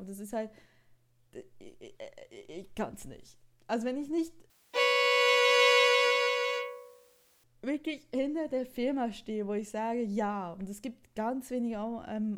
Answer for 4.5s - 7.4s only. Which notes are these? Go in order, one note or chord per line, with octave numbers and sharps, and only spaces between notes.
B4 C#5